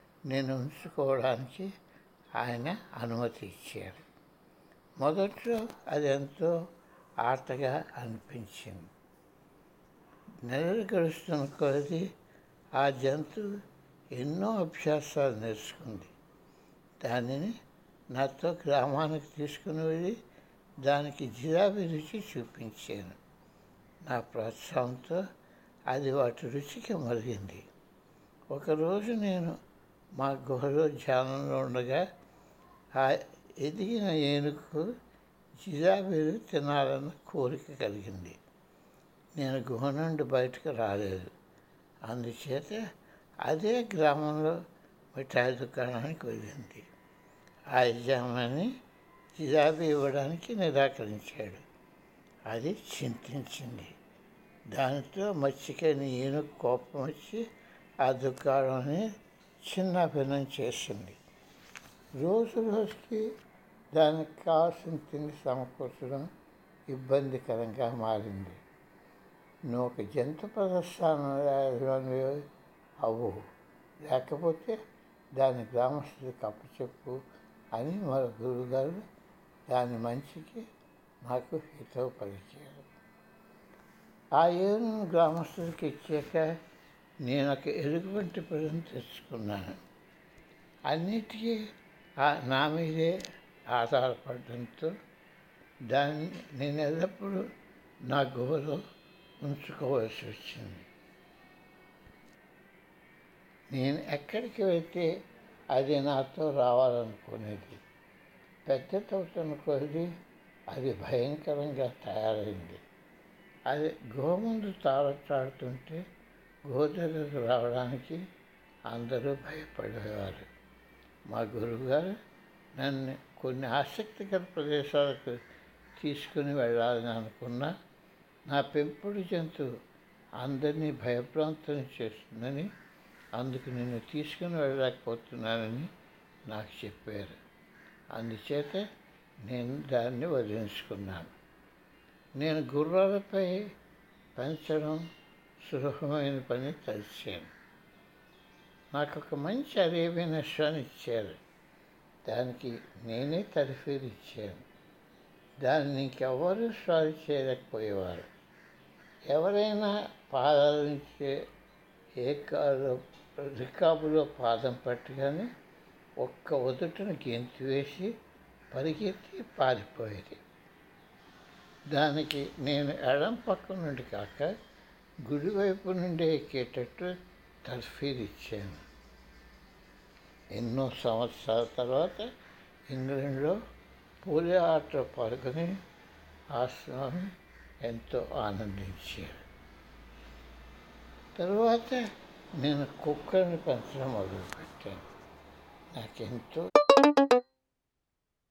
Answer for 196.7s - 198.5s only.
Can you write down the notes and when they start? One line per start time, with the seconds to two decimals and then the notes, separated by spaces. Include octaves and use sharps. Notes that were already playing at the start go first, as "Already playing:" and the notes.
196.75 D5
196.90 C#5
196.97 C#4
197.03 D4
197.17 C#4
197.31 B3